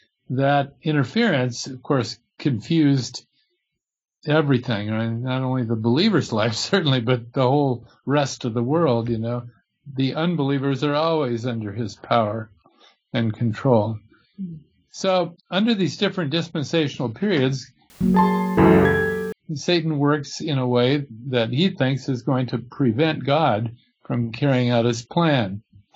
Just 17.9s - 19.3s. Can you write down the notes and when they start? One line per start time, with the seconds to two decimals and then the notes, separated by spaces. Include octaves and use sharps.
18.01 F#3 A#3
18.14 G#4 A5 C6
18.57 C#2 F#2 E3 A4
18.82 G4 G#6